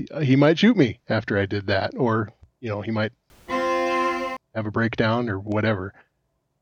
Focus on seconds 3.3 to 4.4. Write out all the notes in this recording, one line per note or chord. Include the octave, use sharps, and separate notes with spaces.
C4 F4 C5